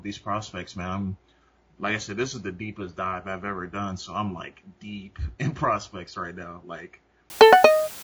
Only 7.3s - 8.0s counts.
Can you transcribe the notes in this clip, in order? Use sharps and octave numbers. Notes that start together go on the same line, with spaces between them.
A4
F#5
D#5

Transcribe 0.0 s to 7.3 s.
these prospects, man. I'm like I said, this is the deepest dive I've ever done, so I'm like deep in prospects right now. Like